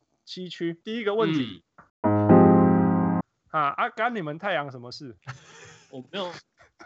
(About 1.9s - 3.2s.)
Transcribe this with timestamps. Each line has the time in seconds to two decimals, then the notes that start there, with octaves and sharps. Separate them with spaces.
2.04 G#2
2.29 F3 G#3 C4 G4